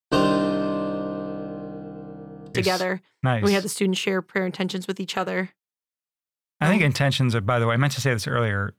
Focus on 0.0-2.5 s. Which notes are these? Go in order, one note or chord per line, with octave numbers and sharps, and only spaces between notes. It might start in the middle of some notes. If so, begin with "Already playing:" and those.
C2 D#3 D4 C5 D#5 A#5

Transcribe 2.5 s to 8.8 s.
together. Nice. We had the students share prayer intentions with each other. I think Um, intentions are, by the way, I meant to say this earlier.